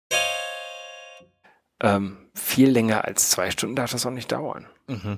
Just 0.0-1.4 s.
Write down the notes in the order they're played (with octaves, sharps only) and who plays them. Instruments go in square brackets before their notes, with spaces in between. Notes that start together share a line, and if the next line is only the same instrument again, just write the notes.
[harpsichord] C5 C#5 D#5 F5 G#5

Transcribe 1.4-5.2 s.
Ähm, viel länger als zwei Stunden darf das auch nicht dauern, mhm.